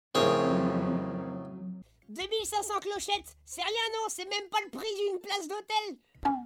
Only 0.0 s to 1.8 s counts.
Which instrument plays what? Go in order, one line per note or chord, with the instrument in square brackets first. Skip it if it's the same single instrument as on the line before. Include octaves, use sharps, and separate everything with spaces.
[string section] F2 [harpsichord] A2 C#3 C#5 [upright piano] C4 G#4 A#4
[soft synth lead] F#3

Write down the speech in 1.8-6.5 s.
2500 clochettes, c'est rien non, c'est même pas le prix d'une place d'hôtel.